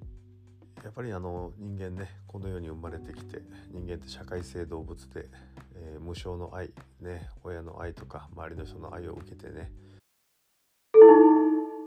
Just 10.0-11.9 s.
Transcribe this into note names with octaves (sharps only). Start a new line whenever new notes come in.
A4
E4
D#4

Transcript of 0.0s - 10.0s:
やっぱりあの人間ねこの世に生まれてきて人間って社会性動物で、えー、無償の愛、ね、親の愛とか周りの人の愛を受けてね、